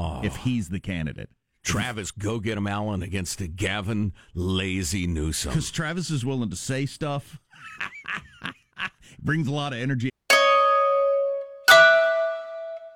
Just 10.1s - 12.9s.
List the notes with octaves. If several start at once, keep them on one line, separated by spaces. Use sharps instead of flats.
C#5 D#5
E5 D6 E6 F#6